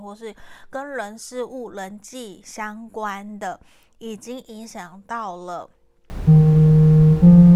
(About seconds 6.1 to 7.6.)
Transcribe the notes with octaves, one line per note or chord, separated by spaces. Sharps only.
D#3
F3